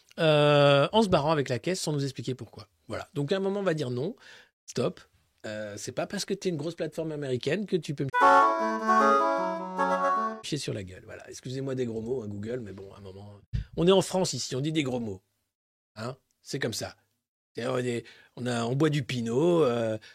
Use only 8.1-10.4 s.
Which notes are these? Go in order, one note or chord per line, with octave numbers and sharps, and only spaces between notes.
B4
C#4 F#4 A4
E4
A3
A3
F#4
C#4 G#4
E4
F#3
F#3
C#4 A4 C#5
C#5 E5
F#4
C#5 E5
A3